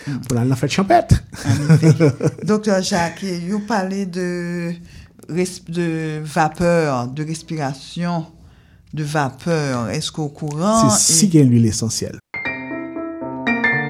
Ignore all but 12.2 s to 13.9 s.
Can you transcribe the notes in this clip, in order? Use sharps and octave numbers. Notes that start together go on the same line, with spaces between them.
C7
C3 A#6 D7
E4
E4
C3
A#3 A#6 D7
A6 C7
D3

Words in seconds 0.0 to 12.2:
pour aller faire champêtre. Docteur Jacques, vous parlez de, de vapeur, de respiration de vapeur. Est-ce qu'au courant... C'est si qu'il y a l'huile essentielle.